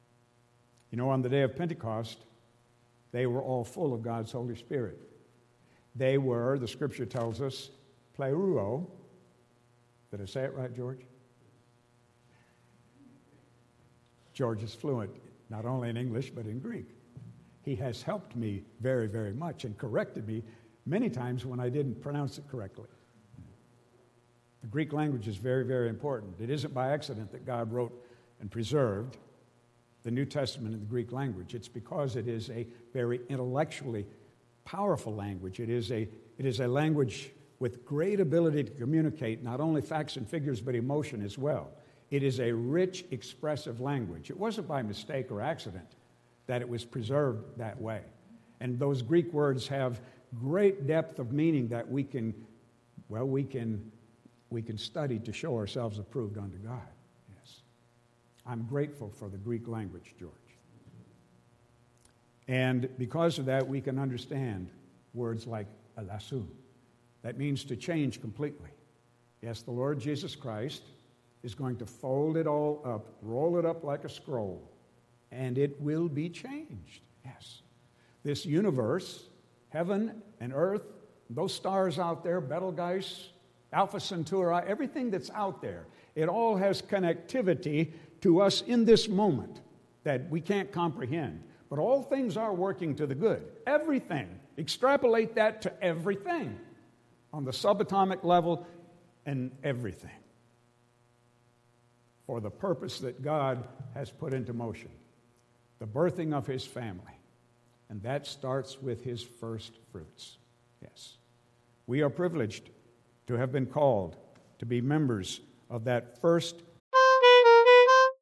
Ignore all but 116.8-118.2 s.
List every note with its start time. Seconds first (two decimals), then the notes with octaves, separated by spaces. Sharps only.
116.95 C5
117.23 B4
117.45 A#4
117.66 B4
117.88 C5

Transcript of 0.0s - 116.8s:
You know, on the day of Pentecost, they were all full of God's Holy Spirit. They were, the scripture tells us, pleroo. Did I say it right, George? George is fluent not only in English but in Greek. He has helped me very, very much and corrected me many times when I didn't pronounce it correctly. The Greek language is very, very important. It isn't by accident that God wrote and preserved the New Testament in the Greek language. It's because it is a very intellectually powerful language. It is a, it is a language with great ability to communicate not only facts and figures, but emotion as well. It is a rich, expressive language. It wasn't by mistake or accident that it was preserved that way. And those Greek words have great depth of meaning that we can, well, we can, we can study to show ourselves approved unto God. I'm grateful for the Greek language, George. And because of that, we can understand words like allasso. That means to change completely. Yes, the Lord Jesus Christ is going to fold it all up, roll it up like a scroll, and it will be changed. Yes. This universe, heaven and earth, those stars out there, Betelgeuse, Alpha Centauri, everything that's out there, it all has connectivity to us in this moment that we can't comprehend. But all things are working to the good. Everything. Extrapolate that to everything on the subatomic level and everything for the purpose that God has put into motion the birthing of his family. And that starts with his first fruits. Yes. We are privileged to have been called to be members of that first